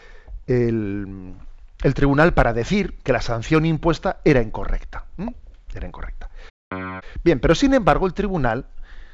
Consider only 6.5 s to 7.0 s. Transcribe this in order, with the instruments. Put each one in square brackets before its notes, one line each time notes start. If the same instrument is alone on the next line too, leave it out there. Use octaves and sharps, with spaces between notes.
[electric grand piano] F#2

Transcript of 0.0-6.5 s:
el el tribunal para decir que la sanción impuesta era incorrecta. Era incorrecta.